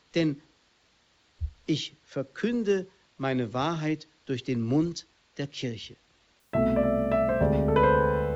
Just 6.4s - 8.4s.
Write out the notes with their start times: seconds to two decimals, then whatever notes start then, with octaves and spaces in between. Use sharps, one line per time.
6.53 C2 B2 A3 E5
6.76 D5
6.83 E5
7.12 E5
7.29 C5
7.40 D2 C3 G#3 D5
7.68 A4
7.76 B4
7.83 C5